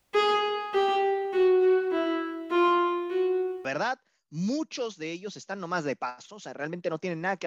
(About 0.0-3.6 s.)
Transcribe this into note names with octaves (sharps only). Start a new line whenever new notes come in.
G#4
G4
F#4
F#4
E4
F4
F#4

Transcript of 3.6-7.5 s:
verdad, muchos de ellos están nomás de paso, o sea, realmente no tienen nada que